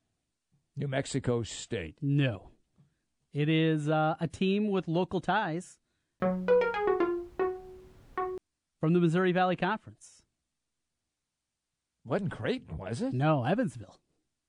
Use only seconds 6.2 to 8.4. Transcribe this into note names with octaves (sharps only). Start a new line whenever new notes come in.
F#3
B4
A#4
G#4
F#4
F4
F#4
F#4